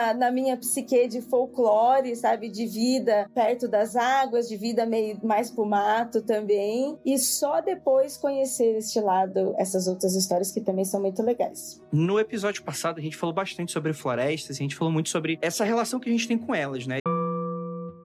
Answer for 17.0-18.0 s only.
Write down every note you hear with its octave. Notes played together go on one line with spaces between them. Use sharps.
F3 B4 D6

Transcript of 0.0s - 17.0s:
na, minha psique de folclore, sabe? De vida perto das águas, de vida meio mais pro mato também. E só depois conhecer este lado, essas outras histórias que também são muito legais. No episódio passado, a gente falou bastante sobre florestas, a gente falou muito sobre essa relação que a gente tem com elas, né?